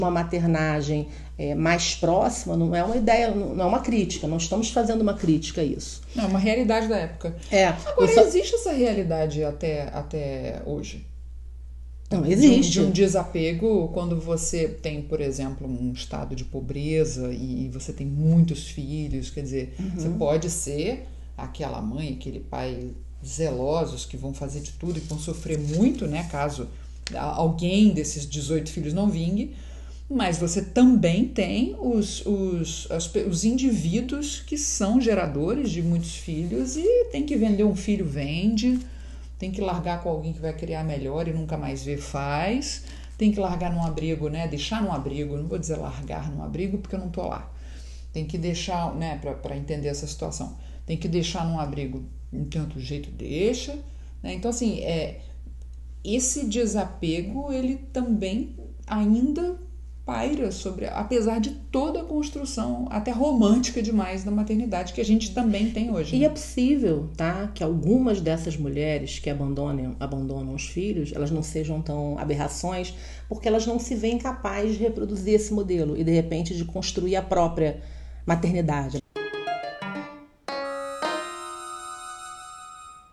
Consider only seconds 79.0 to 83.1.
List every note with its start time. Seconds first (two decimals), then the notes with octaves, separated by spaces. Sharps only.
79.16 G#4
79.33 G#4
79.47 F5
79.63 D5
79.82 G3
79.95 D4
80.48 C#4
80.64 F#5 D#6 E6
81.02 D#4 F4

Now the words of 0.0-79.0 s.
uma maternagem é, mais próxima não é uma ideia, não é uma crítica, não estamos fazendo uma crítica a isso. Não, é uma realidade da época. É. Agora, só... existe essa realidade até, até hoje? Não existe. De um, de um, desapego quando você tem, por exemplo, um estado de pobreza e você tem muitos filhos, quer dizer, uhum. você pode ser aquela mãe, aquele pai zelosos que vão fazer de tudo e vão sofrer muito, né, caso alguém desses 18 filhos não vingue, mas você também tem os, os, os, os indivíduos que são geradores de muitos filhos e tem que vender um filho, vende tem que largar com alguém que vai criar melhor e nunca mais ver, faz. Tem que largar num abrigo, né? Deixar num abrigo, não vou dizer largar num abrigo porque eu não tô lá. Tem que deixar, né, para entender essa situação. Tem que deixar num abrigo de um tanto jeito, deixa. Né? Então, assim, é, esse desapego, ele também ainda paira sobre, apesar de toda a construção, até romântica demais da maternidade que a gente também tem hoje. E né? é possível, tá, que algumas dessas mulheres que abandonem, abandonam os filhos, elas não sejam tão aberrações, porque elas não se veem capazes de reproduzir esse modelo e de repente de construir a própria maternidade, a